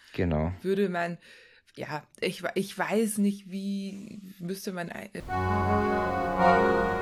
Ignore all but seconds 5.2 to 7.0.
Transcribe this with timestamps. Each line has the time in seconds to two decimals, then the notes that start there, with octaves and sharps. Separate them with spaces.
5.29 F#2 F#4
5.47 G#3
5.65 G#3
5.83 F#2
6.01 F3
6.20 F#2
6.38 F3 F#4 A#4
6.56 G#3
6.75 F#2